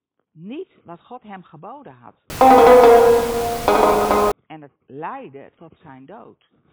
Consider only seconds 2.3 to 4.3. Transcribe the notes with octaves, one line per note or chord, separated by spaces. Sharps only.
C4
B3
A#3
B3
A#3
G#3
A3
G#3
G#3